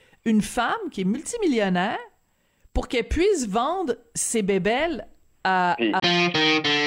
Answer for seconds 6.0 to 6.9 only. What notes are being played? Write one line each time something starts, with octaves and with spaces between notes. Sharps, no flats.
F3
D#3
D3